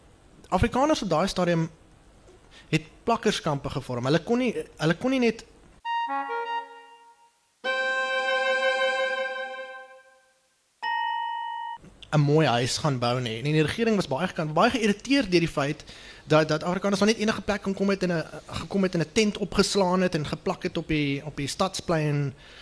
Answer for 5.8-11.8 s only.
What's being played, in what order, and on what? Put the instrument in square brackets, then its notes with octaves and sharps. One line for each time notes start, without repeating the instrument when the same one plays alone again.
[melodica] A#5
C#4
A#4
A#5
[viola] C5 G5
[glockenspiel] A5 A#5 A#6 F#7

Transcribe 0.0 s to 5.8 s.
Afrikaners op daai stadium het plakkerskampe gevorm. Hulle kon nie hulle kon nie net